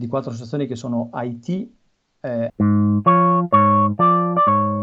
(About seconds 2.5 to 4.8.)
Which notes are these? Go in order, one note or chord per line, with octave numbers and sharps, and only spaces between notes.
G#2
F3 C#5
G#2 C#5
F3 D5
D5
G#2 C#5